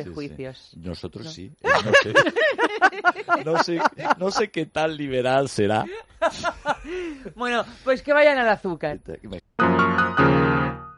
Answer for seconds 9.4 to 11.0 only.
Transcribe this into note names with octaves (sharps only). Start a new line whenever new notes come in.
F#2 F3 A#3 D#6 F#6
C#6 F6
D#6 F#6
D#2 C#3 F3 A#3 D#6 F#6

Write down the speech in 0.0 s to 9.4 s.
prejuicios. Nosotros No. sí. No sé. no sé. No sé qué tal liberal será. Bueno, pues que vayan al azúcar, Mejor.